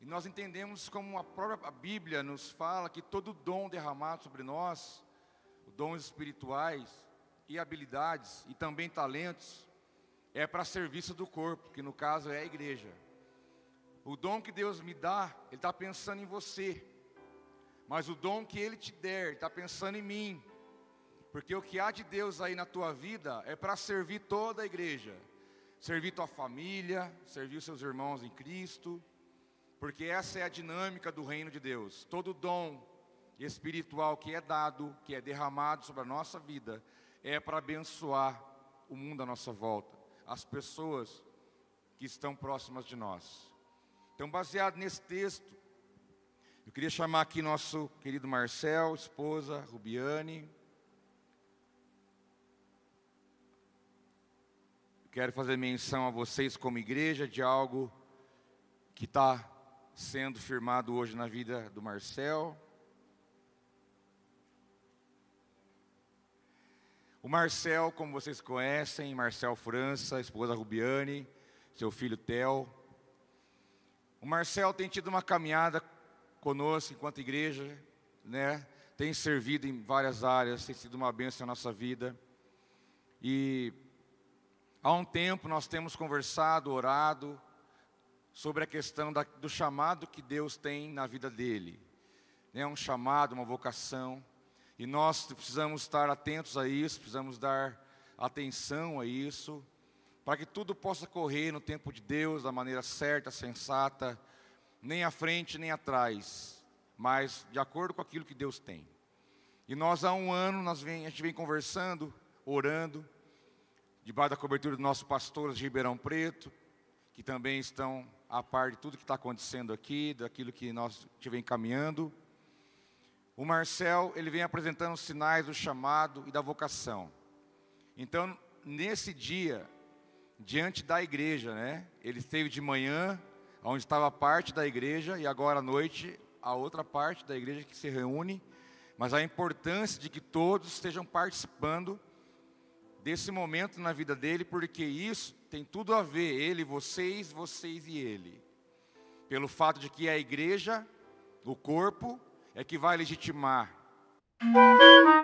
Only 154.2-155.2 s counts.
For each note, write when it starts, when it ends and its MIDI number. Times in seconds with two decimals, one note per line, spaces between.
154.41 154.75 58
154.54 154.99 71
154.54 154.72 79
154.80 155.11 64
154.80 154.99 73
154.80 154.95 103
155.06 155.17 63
155.06 155.19 82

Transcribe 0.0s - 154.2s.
E nós entendemos como a própria Bíblia nos fala que todo dom derramado sobre nós, dons espirituais e habilidades e também talentos, é para serviço do corpo, que no caso é a igreja. O dom que Deus me dá, Ele está pensando em você. Mas o dom que Ele te der, Ele está pensando em mim. Porque o que há de Deus aí na tua vida é para servir toda a igreja servir tua família, servir os seus irmãos em Cristo, porque essa é a dinâmica do reino de Deus. Todo dom espiritual que é dado, que é derramado sobre a nossa vida, é para abençoar o mundo à nossa volta, as pessoas que estão próximas de nós. Então, baseado nesse texto, eu queria chamar aqui nosso querido Marcel, esposa Rubiane, Quero fazer menção a vocês, como igreja, de algo que está sendo firmado hoje na vida do Marcel. O Marcel, como vocês conhecem, Marcel França, esposa Rubiane, seu filho Theo. O Marcel tem tido uma caminhada conosco enquanto igreja, né? Tem servido em várias áreas, tem sido uma bênção na nossa vida. E Há um tempo nós temos conversado, orado sobre a questão da, do chamado que Deus tem na vida dele. É um chamado, uma vocação, e nós precisamos estar atentos a isso, precisamos dar atenção a isso, para que tudo possa correr no tempo de Deus, da maneira certa, sensata, nem à frente nem atrás, mas de acordo com aquilo que Deus tem. E nós há um ano nós vem, a gente vem conversando, orando, debaixo da cobertura dos nossos pastores de Ribeirão Preto, que também estão a par de tudo que está acontecendo aqui, daquilo que nós estivemos encaminhando. O Marcel, ele vem apresentando os sinais do chamado e da vocação. Então, nesse dia, diante da igreja, né? Ele esteve de manhã, onde estava parte da igreja, e agora à noite, a outra parte da igreja que se reúne. Mas a importância de que todos estejam participando desse momento na vida dele, porque isso tem tudo a ver, ele, vocês, vocês e ele. Pelo fato de que é a igreja, o corpo, é que vai legitimar,